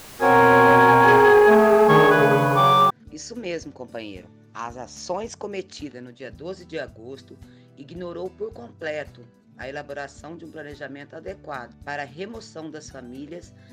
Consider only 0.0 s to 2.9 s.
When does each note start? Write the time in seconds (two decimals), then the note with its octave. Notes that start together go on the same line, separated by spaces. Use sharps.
0.21 B2 C4 F#4 A#4 C#5 G#5
1.05 G#4
1.46 A3
1.89 D#3 D4 C#5
2.11 C#3 B4
2.56 F#3 G5 D6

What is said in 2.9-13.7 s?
Isso mesmo, companheiro. As ações cometidas no dia 12 de agosto ignorou por completo a elaboração de um planejamento adequado para a remoção das famílias